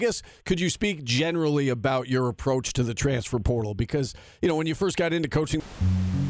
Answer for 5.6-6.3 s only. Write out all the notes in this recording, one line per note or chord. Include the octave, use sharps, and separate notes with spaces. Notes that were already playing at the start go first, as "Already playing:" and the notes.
F#2
C#3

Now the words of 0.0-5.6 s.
guess could you speak generally about your approach to the transfer portal? Because you know when you first got into coaching,